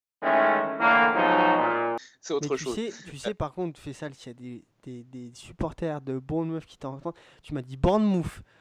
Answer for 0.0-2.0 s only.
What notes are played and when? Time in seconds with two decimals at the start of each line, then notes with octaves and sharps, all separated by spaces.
0.22 D#3 E3 G#3 A3 C#4
0.80 A2 D3 E3 A#3
1.14 G#2 B2 F3 F#3 B3 D#4
1.59 A#2